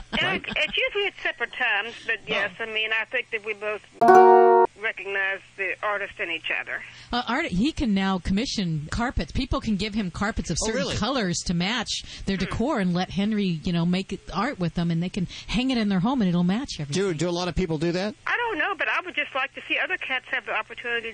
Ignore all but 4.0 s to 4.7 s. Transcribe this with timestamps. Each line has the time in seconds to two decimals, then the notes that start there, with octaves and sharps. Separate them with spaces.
4.01 A#3
4.08 F#4
4.15 A#4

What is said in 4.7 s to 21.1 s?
recognize the artist in each other. Uh, Art, he can now commission carpets. People can give him carpets of Oh, certain really? colors to match their decor, and let Henry, you know, make art with them, and they can hang it in their home, and it'll match everything. Do do a lot of people do that? I don't know, but I would just like to see other cats have the opportunity